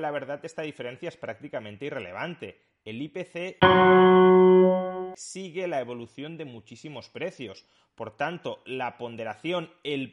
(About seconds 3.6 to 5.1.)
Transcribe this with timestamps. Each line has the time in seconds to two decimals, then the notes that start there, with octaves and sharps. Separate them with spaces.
3.63 F#3 C6 C#6